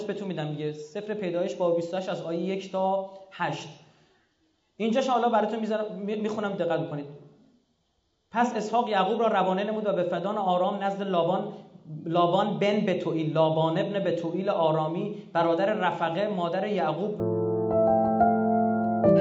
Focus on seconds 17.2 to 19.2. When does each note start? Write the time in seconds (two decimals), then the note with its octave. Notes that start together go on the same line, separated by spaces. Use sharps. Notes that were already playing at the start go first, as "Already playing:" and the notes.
Already playing: A2 F3 A3
17.71 E5
17.87 G5
18.04 G5
18.20 F5
19.04 E3 G3 D5